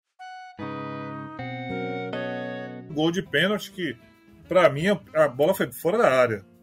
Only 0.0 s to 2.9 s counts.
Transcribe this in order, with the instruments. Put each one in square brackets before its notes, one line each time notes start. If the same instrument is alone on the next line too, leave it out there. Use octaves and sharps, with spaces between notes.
[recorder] F#5
[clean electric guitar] G#2 C#3 [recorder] D#4 [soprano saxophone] B4
[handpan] B2 [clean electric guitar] C4 [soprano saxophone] F#5
[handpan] F#3 C#4 [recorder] A#4
[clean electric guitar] B3 A4 D#5 [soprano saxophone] F#4 [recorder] C#5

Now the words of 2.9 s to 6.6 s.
gol de pênalti que, para mim, a bola foi fora da área.